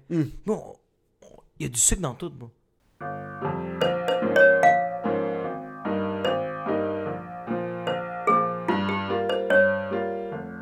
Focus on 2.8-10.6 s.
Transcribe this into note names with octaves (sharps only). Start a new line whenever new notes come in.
G1
F2 C3 G3
A#1 C5
C5
G#2 F3 A#3 C#4
C#5
A#1 F5
G#2 F3 A#3 C#4
G#1
G2 G3 A#3 D#4
G#1 C5
G2 G3 A#3 D#4
A#1
A#2 F3
A#1 C5
A#2 F3 G#4
G2 F4
G4
G3 A#3 F4
C5
G2 C#5
G3 A#3 F4
F1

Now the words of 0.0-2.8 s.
Hmm. Bon, il y a du sucre dans tout, bon.